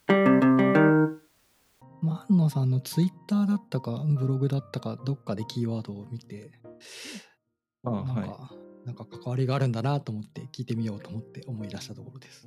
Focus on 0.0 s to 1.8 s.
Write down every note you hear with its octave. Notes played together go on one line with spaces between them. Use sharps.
G3
C3
C3
G3
D#3